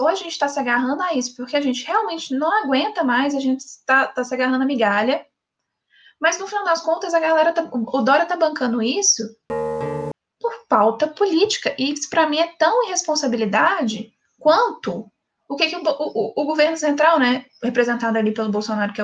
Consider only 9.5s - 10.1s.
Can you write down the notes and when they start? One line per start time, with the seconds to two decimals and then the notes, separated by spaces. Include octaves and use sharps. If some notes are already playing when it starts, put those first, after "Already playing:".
Already playing: D#2 A#4
9.80 D3